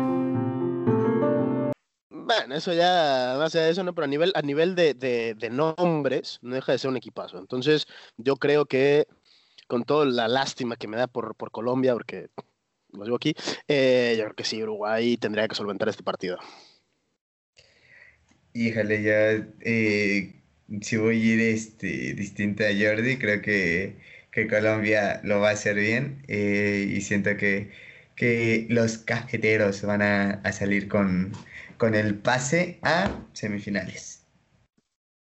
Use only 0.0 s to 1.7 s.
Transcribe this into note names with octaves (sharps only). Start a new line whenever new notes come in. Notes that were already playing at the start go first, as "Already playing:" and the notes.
Already playing: C3 C4
F3
C3
F3
C3 A3
A#3
F3
D4
C3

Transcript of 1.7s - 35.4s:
Bueno, eso ya, más allá de eso, no, pero a nivel, a nivel de, de- de nombres, no deja de ser un equipazo. Entonces, yo creo que con toda la lástima que me da por, por Colombia, porque lo digo aquí, eh, yo creo que sí, Uruguay tendría que solventar este partido. Híjole, ya eh, si voy a ir este, distinta a Jordi, creo que, que Colombia lo va a hacer bien eh, y siento que, que los cafeteros van a, a salir con, con el pase a semifinales.